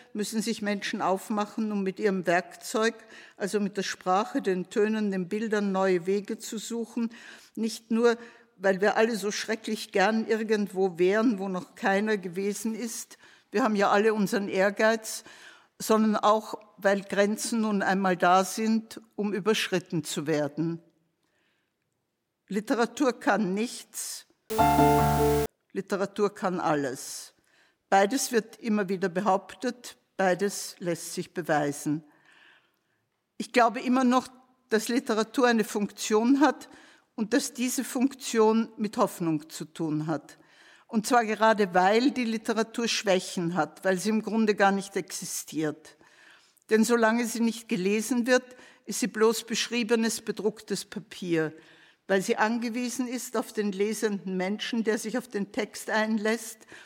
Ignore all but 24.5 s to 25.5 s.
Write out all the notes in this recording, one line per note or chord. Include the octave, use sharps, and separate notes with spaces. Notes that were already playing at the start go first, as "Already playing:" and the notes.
Already playing: A3
D2 F5 A5
D3 F5 A5
D2
A3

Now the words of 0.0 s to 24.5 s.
müssen sich Menschen aufmachen, um mit ihrem Werkzeug, also mit der Sprache, den Tönen, den Bildern neue Wege zu suchen. Nicht nur, weil wir alle so schrecklich gern irgendwo wären, wo noch keiner gewesen ist. Wir haben ja alle unseren Ehrgeiz, sondern auch, weil Grenzen nun einmal da sind, um überschritten zu werden. Literatur kann nichts,